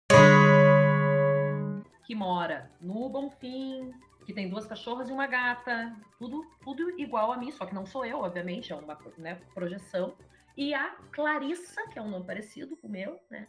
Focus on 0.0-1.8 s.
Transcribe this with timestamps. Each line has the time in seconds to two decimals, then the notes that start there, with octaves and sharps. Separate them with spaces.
0.10 D3 G3 G#3 C#5 B5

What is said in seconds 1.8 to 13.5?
que mora no Bonfim, que tem duas cachorras e uma gata, tudo, tudo igual a mim, só que não sou eu, obviamente, é uma né, projeção. E a Clarissa, que é um nome parecido com o meu, né?